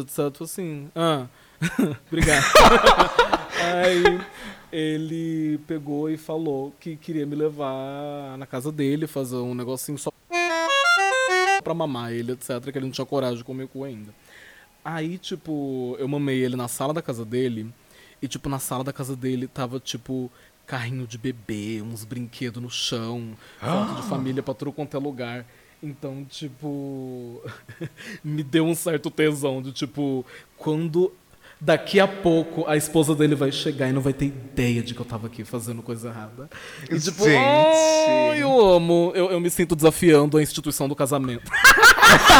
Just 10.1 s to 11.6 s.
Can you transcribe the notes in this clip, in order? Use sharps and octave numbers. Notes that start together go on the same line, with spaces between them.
F4
E4
C#5
F5
G4
C5
F#4
G4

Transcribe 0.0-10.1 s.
etc. Assim, ah, obrigado. Aí ele pegou e falou que queria me levar na casa dele, fazer um negocinho só